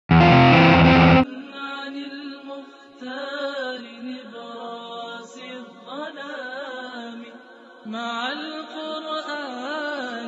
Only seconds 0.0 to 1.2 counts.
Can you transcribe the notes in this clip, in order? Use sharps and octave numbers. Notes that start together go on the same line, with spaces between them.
E2
F4
C3
E3 C4
E2
C4
E2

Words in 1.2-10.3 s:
عن المختار نبراس الظلام. مع